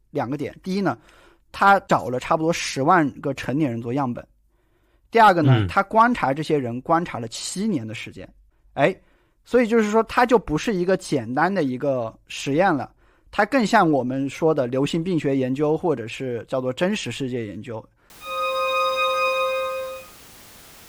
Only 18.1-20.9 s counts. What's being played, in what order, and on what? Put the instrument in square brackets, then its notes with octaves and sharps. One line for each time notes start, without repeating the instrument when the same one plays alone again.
[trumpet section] C5 [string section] D#6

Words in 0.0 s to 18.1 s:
两个点，第一呢，他找了差不多十万个成年人做样本；第二个呢，他观察这些人观察了七年的时间，哎，所以就是说，它就不是一个简单的一个实验了，它更像我们说的流行病学研究，或者是叫做真实世界研究。